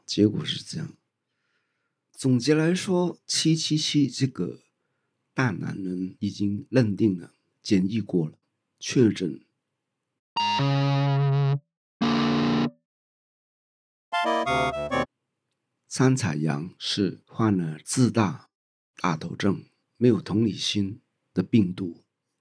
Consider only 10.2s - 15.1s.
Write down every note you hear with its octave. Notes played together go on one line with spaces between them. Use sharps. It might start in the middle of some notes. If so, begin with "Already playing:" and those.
G#2 A#5
C#3
D3 A#3
F5 A5 C6
A#3 E4 D5 D#5
D2 C3 F5 C#6 D#6
D2 E5
D#2 B2 C4 C#5 D5 C#6